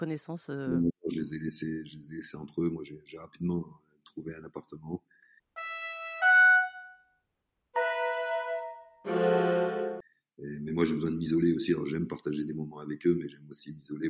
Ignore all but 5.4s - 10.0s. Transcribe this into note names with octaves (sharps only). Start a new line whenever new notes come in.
E5
F#5
B4 E5 A#5
F3 G#3 F#4 A4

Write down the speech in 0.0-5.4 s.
connaissance Je les ai laissés, je les ai laissés entre eux. Moi, j'ai rapidement trouvé un appartement